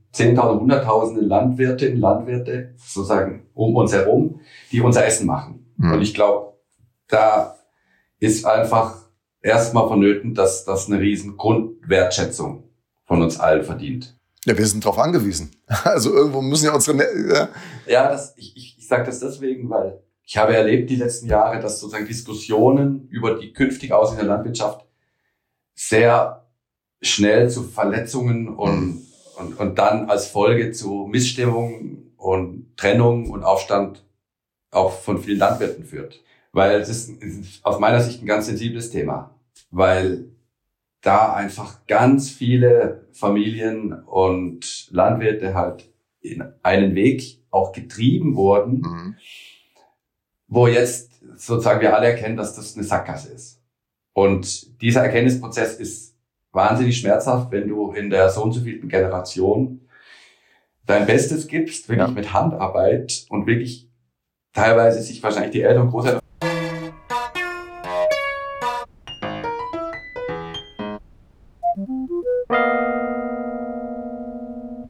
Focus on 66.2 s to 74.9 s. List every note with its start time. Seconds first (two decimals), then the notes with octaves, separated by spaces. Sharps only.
66.41 D#3
67.10 A#3
67.35 F4
67.84 F2
68.11 C#5
68.62 A#3
69.07 F7
69.22 G#1
69.44 A#4
69.59 B5
69.73 E4
69.93 B6
70.16 B4
70.28 E2
70.54 G7
70.79 G#2
71.63 F5
71.76 G3
71.88 C4
72.09 F4
72.24 B4
72.50 A#3 B3 D#5 F5